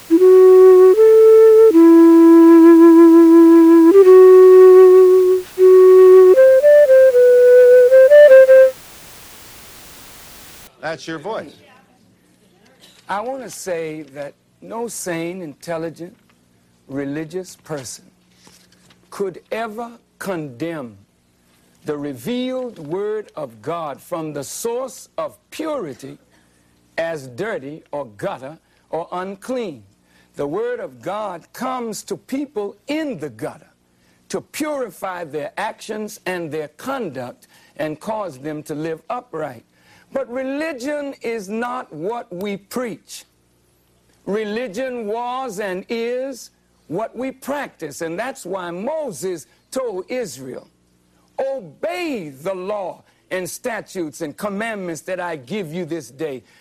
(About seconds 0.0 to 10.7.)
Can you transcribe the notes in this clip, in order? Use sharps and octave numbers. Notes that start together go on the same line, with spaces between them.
E4
F#4
A4
E4
G4
F#4
F#4
C5
D5
C5
B4
C5
D5
C5
C5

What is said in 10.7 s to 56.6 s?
That's your voice. I want to say that no sane, intelligent, religious person could ever condemn the revealed word of God from the source of purity as dirty or gutter or unclean. The word of God comes to people in the gutter to purify their actions and their conduct and cause them to live upright. But religion is not what we preach. Religion was and is what we practice, and that's why Moses told Israel, Obey the law and statutes and commandments that I give you this day.